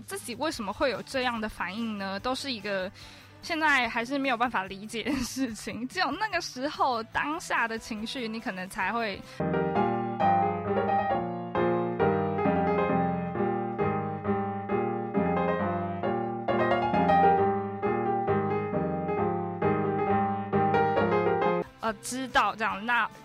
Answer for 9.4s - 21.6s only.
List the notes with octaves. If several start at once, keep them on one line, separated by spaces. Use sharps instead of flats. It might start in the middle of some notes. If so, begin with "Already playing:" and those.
Already playing: F2 D#3 G3
G4 A#4
A#2 G3 F5 G#5
G2 F3 D#5 G5
G#4
G#2 G3
A#4 C#5
D#5 G5
D#5 G5
A#2 F3 C#5 F5
A#2 F3 G#4 C5
G2 D#3 G3 G4 A#4
G#4
F2 C#3 G3 G4
G4
G#4
G#4 C5
F2 C3 G3
A#2 G3
G#2 D#3 G3 G#4
G#2 G3
A#2 G3 G#4
F2 C#3 G3 G#4
G#4
G#4 C5
C5 D#5
G2 F3
A#2 G3 C#5 F5
A#2 G3 C#5 F5
C5 D#5
C#5 F5
F5 G#5
F2 C#3 G3 F5 G#5
D#5 G5
G4 A#4
G#2 G3 G4
A#2 G3 G#4
G4
G#2 D#3 G3 G4
G#4
F2 D#3 G3
G#4
G#2 F3 G4
G#2 D#3 G3 G#4
G4
G#4
G#2 G3 G4
G#2 D#3 G3 G4
G4 A#4
G#2 F3 A#4 C#5
G#4 C5
G4 A#4
F3 G#4 C5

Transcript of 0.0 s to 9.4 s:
自己为什么会有这样的反应呢？都是一个。现在还是没有办法理解的事情，只有那个时候当下的情绪，你可能才会